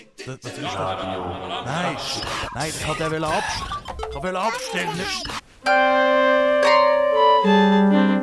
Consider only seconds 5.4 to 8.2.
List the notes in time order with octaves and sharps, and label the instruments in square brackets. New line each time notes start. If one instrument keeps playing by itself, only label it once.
[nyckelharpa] C4 C5 [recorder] D5 [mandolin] G5 F6
[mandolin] C#5 A#5 C6
[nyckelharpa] A4 B5
[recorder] G3 [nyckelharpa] G#4 A5
[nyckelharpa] C4 D4